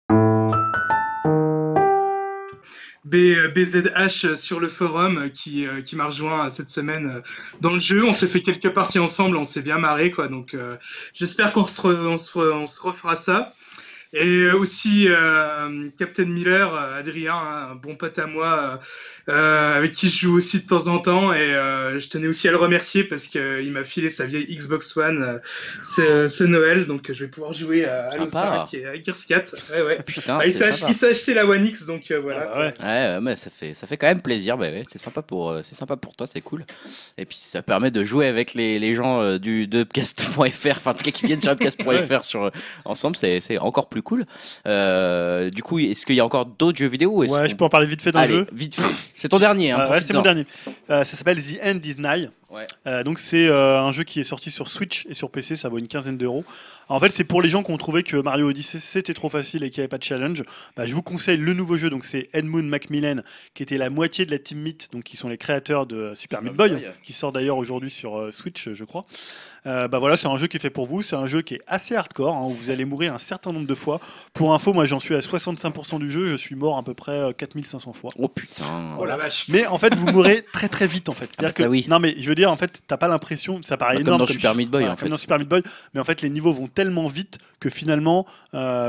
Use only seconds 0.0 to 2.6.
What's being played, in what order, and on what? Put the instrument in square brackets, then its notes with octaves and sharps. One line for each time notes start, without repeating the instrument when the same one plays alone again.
[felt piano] A2
E6
F#6
A5
D#3
G4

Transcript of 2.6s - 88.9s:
BZH sur le forum qui, qui m'a rejoint cette semaine dans le jeu. On s'est fait quelques parties ensemble, on s'est bien marré quoi. Donc j'espère qu'on se refera ça. Et euh, aussi euh, Captain Miller, euh, Adrien, hein, bon pote à moi, euh, avec qui je joue aussi de temps en temps. Et euh, je tenais aussi à le remercier parce qu'il m'a filé sa vieille Xbox One euh, ce, ce Noël. Donc je vais pouvoir jouer à Halo Sympa. 5 et à Gears 4. Ouais, ouais. Putain, Ah, il c'est s'est ach- sympa. il s'est acheté la One X, donc euh, voilà. Ah bah ouais. Mais ça fait, ça fait quand même plaisir. Bah ouais, c'est sympa pour, c'est sympa pour toi, c'est cool. Et puis ça permet de jouer avec les, les gens du de upcast.fr, enfin en tout cas qui viennent sur upcast.fr sur ensemble, c'est, c'est encore plus cool. Euh, du coup, est-ce qu'il y a encore d'autres jeux vidéo Ouais, qu'on- je peux en parler vite fait dans le jeu. vite fait. C'est ton dernier. Hein, Ouais, c'est mon dernier. Euh, ça s'appelle The End is Nigh. Ouais. Euh, donc c'est euh, un jeu qui est sorti sur Switch et sur PC, ça vaut une quinzaine d'euros. En fait, c'est pour les gens qui ont trouvé que Mario Odyssey c'était trop facile et qu'il n'y avait pas de challenge. Bah, je vous conseille le nouveau jeu. Donc c'est Edmund Macmillan qui était la moitié de la team Meat, donc qui sont les créateurs de Super Meat Boy, qui sort d'ailleurs aujourd'hui sur euh, Switch, je crois. Euh, bah voilà, c'est un jeu qui est fait pour vous. C'est un jeu qui est assez hardcore, hein, où vous allez mourir un certain nombre de fois. Pour info, moi j'en suis à 65% du jeu, je suis mort à peu près euh, 4500 fois. Oh putain. Oh la vache. Mais en fait, vous mourrez très très vite en fait. C'est-à-dire Ah bah ça, que oui. non mais je veux dire en fait, t'as pas l'impression, ça paraît Bah, comme énorme dans Super chi- Meat Boy, voilà, en comme fait. dans Super Meat Boy, mais en fait les niveaux vont tellement vite que finalement, euh,